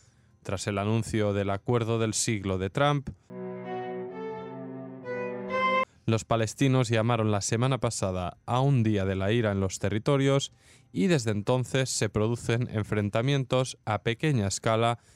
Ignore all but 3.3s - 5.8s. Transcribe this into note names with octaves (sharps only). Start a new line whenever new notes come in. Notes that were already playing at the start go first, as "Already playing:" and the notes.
Already playing: B2 F#3
F#4
C3 F#3 A4
B2 G3 B4
C5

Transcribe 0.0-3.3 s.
Tras el anuncio del acuerdo del siglo de Trump,